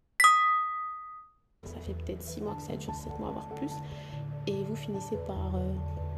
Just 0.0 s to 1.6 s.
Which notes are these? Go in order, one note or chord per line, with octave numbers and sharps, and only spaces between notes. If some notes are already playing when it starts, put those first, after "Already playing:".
D#6 B6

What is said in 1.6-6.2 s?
Ça fait peut-être 6 mois que ça dure, 7 mois, voire plus. Et vous finissez par euh,